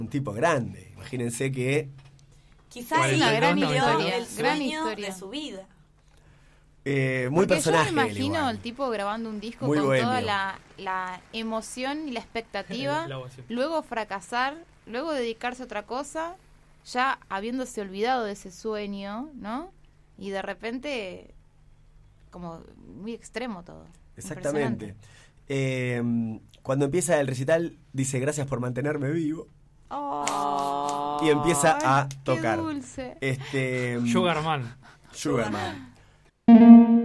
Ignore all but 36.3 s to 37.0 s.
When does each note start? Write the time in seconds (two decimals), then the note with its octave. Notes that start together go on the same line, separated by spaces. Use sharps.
36.48 A#3
36.54 A3
36.61 A#3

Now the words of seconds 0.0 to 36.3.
Un tipo grande. Imagínense que Quizás y dos, gran historia, el Gran sueño historia. de su vida. Eh, muy Porque personaje. Yo me imagino igual. el tipo grabando un disco Muy con bohemio. toda la, la emoción y la expectativa, La luego fracasar, luego dedicarse a otra cosa, ya habiéndose olvidado de ese sueño, ¿no? Y de repente, como muy extremo todo. Exactamente. Eh, cuando empieza el recital, dice gracias por mantenerme vivo. Oh, Y empieza a qué tocar. dulce. Este, Sugarman. Sugarman.